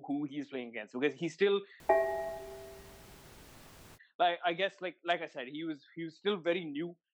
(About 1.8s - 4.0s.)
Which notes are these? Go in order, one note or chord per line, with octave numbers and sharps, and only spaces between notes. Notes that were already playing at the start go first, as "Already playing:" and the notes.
G4 E5 G#5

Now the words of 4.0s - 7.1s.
like I guess like like I said he was he was still very new